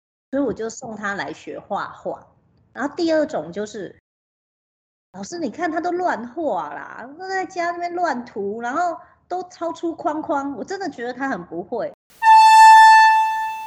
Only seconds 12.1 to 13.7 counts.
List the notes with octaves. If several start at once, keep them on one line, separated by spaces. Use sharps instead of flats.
A5